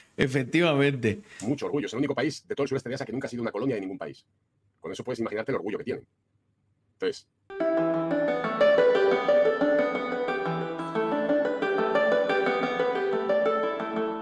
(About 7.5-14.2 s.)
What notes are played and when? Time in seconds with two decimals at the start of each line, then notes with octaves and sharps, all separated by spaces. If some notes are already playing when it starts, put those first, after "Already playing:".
Already playing: G4
7.60 E4
7.77 E3
7.94 E3
8.11 D4
8.28 B3
8.44 A3
8.61 D5
8.78 B4
8.95 G4
9.11 B3
9.28 D5
9.45 A4
9.61 D4
9.79 B3
9.95 B3
10.12 B4
10.28 G4
10.45 E3
10.61 B4
10.79 E4
10.95 A3
11.12 D4
11.29 D4
11.45 B4
11.62 G4
11.78 A3
11.95 D5
12.12 B4
12.29 G4
12.46 B3
12.63 B3
12.79 B4
12.95 G4
13.13 A3
13.29 D5
13.45 A4
13.63 E4
13.80 A3
13.96 A3